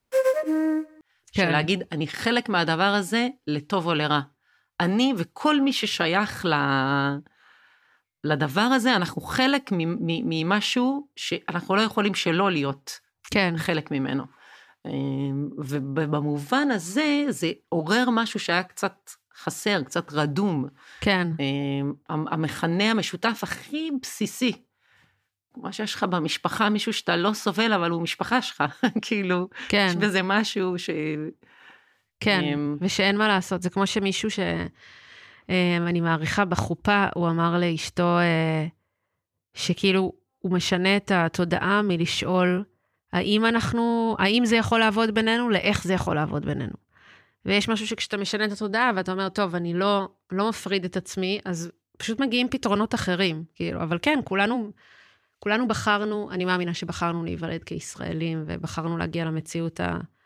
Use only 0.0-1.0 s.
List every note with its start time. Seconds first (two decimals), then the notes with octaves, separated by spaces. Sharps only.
0.13 C5
0.24 C5
0.35 D#5
0.45 D#4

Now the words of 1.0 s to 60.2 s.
כן. של להגיד, אני חלק מהדבר הזה לטוב או לרע. אני וכל מי ששייך ל... לדבר הזה, אנחנו חלק ממשהו שאנחנו לא יכולים שלא להיות כן. חלק ממנו. אמ, ובמובן הזה זה עורר משהו שהיה קצת חסר, קצת רדום. כן. אמ, המכנה המשותף הכי בסיסי. כמו שיש לך במשפחה מישהו שאתה לא סובל אבל הוא משפחה שלך, כאילו, כן. יש בזה משהו ש... כן, אמ, ושאין מה לעשות, זה כמו שמישהו שאני מעריכה בחופה, הוא אמר לאשתו אה, שכאילו הוא משנה את התודעה מלשאול האם אנחנו, האם זה יכול לעבוד בינינו, לאיך זה יכול לעבוד בינינו. ויש משהו שכשאתה משנה את התודעה ואתה אומר, טוב, אני לא, לא מפריד את עצמי, אז פשוט מגיעים פתרונות אחרים, כאילו, אבל כן, כולנו, כולנו בחרנו, אני מאמינה שבחרנו להיוולד כישראלים, ובחרנו להגיע למציאות, ה,